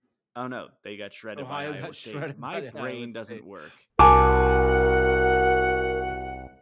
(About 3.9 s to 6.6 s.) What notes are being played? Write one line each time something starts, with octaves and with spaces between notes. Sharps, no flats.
C2 F#4 A#4 F#5 G#5 A5 D6